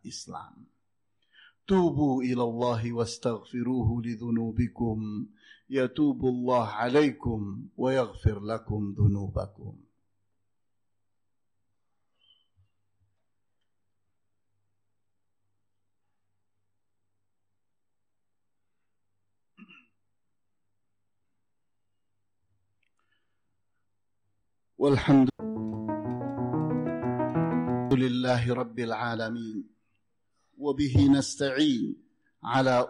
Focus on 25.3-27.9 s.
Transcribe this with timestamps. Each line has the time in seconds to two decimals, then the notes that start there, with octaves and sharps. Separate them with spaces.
25.39 A3
25.56 A2
25.72 A2
25.88 D#4
26.05 B2
26.21 C#4
26.37 B2
26.53 D#3
26.70 B3
26.86 E4
27.02 B2
27.19 D#4
27.35 E3
27.51 B3
27.67 B2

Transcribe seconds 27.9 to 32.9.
لله رب العالمين وبه نستعين على